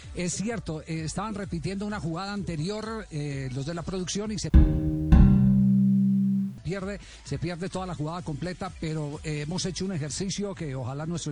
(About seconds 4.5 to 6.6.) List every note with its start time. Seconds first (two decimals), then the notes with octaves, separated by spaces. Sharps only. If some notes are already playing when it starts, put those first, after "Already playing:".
4.54 D#2
5.12 C3 G3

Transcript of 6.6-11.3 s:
pierde, se pierde toda la jugada completa, pero hemos hecho un ejercicio que ojalá nuestro